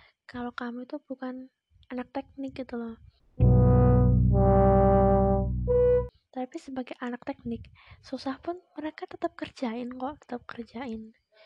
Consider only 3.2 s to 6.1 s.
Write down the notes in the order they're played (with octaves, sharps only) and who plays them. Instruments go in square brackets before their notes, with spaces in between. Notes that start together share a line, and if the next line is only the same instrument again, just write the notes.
[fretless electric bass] B1 G2 [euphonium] B3
[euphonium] G3
B4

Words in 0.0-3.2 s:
Kalau kamu itu bukan anak teknik gitu loh.